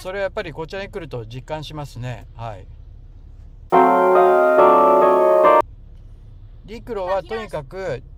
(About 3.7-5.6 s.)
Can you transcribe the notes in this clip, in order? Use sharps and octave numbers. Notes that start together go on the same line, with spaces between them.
F#3 A3 C4 F5 G5
D#5 F5
F#3 A3 D4 F4 D5 E5
C#5 D#5
A#3 D#4 C5 D5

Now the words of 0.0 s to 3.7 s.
それはやっぱりこちらに来ると実感しますね。はい。